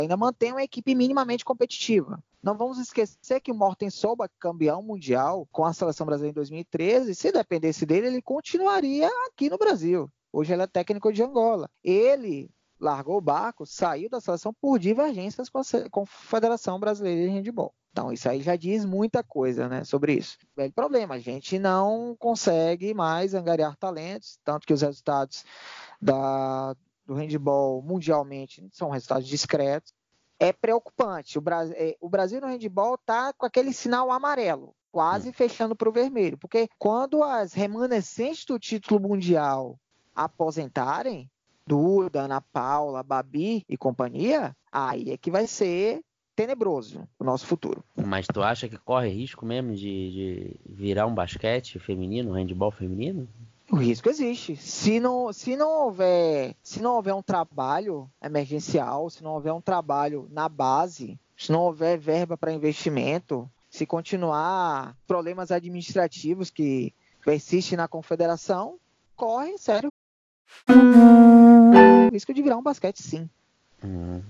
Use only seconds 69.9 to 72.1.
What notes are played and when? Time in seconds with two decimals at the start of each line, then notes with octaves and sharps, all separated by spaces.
70.69 B3 C4
70.91 A#3
71.72 G3 B4 A5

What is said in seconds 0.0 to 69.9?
ainda mantém uma equipe minimamente competitiva. Não vamos esquecer que o Morten Solba, campeão mundial com a seleção brasileira em 2013, se dependesse dele, ele continuaria aqui no Brasil. Hoje ele é técnico de Angola. Ele largou o barco, saiu da seleção por divergências com a Confederação Brasileira de Handball. Então, isso aí já diz muita coisa né, sobre isso. Velho problema, a gente não consegue mais angariar talentos, tanto que os resultados da, do handball mundialmente são resultados discretos. É preocupante. O, Bra é, o Brasil no handball está com aquele sinal amarelo, quase hum. fechando para o vermelho, porque quando as remanescentes do título mundial aposentarem, Duda, Ana Paula, Babi e companhia, aí é que vai ser tenebroso o nosso futuro. Mas tu acha que corre risco mesmo de, de virar um basquete feminino, um handball feminino? O risco existe. Se não, se não houver, se não houver um trabalho emergencial, se não houver um trabalho na base, se não houver verba para investimento, se continuar problemas administrativos que persistem na confederação, corre sério